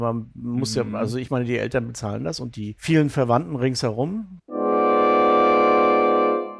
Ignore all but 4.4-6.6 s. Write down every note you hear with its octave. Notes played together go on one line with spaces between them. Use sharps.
G#3 B3 D#4 F4 C5 D5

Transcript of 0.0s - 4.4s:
Man muss mhm. ja, also ich meine, die Eltern bezahlen das und die vielen Verwandten ringsherum.